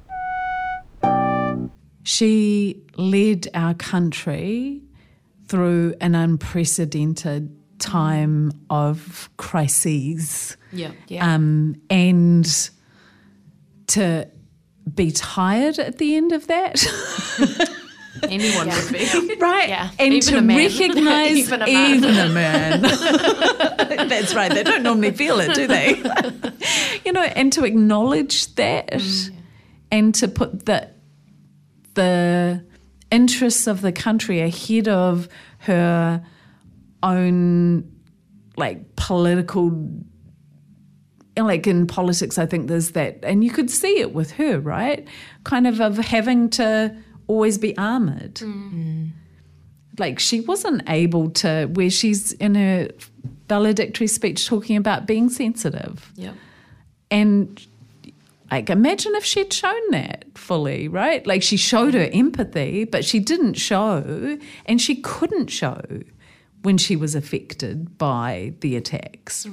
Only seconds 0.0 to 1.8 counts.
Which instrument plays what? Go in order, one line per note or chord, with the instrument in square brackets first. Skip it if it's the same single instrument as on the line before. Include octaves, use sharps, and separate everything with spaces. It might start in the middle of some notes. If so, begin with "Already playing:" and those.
[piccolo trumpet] F#5
[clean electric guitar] B1 [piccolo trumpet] D5 [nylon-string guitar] G5